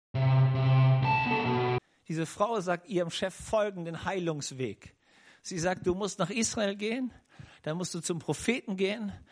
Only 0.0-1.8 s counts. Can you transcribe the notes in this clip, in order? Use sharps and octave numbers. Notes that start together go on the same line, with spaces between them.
C3
C3
C#2 A5
B3 A4
B2